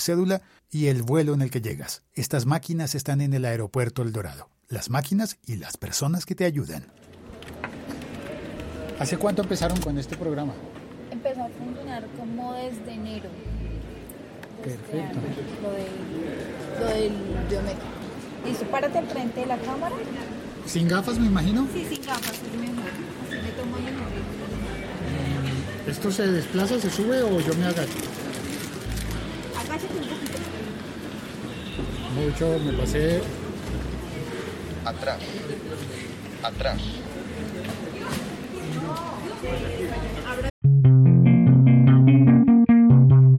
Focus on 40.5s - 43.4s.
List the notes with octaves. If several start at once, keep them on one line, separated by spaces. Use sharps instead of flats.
C#3
C3
F3
A#3
C3
A#3
C3
C#4
A#3
A#3
A#3
C3
C3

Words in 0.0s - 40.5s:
cédula y el vuelo en el que llegas. Estas máquinas están en el aeropuerto El Dorado. Las máquinas y las personas que te ayudan. ¿Hace cuánto empezaron con este programa? Empezó a funcionar como desde enero. este Perfecto. año, Lo del, lo del biométrico. Listo, párate al frente de la cámara. Sin gafas, me imagino. Sí, sin gafas, es mejor. Así me tomo mejor. ¿Esto se desplaza, se sube o yo me agacho? Agáchate un poquito. Mucho, me pasé. Atrás. Atrás. Abra